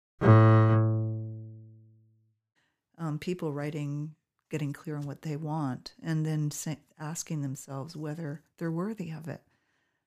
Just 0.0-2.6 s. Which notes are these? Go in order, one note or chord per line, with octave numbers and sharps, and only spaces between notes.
A2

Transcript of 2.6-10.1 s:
Um, people writing, getting clear on what they want, and then say, asking themselves whether they're worthy of it.